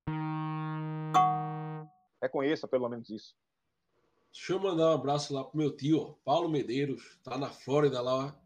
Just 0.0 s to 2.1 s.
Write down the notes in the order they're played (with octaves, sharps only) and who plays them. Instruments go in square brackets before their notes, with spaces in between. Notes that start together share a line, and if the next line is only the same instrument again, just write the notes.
[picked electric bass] D#3
[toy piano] F#5 C#6 D#6